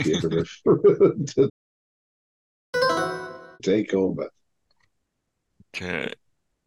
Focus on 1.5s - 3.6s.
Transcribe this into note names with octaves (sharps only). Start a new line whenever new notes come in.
B4
C5
E4
F#4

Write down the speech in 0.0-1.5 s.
here to, to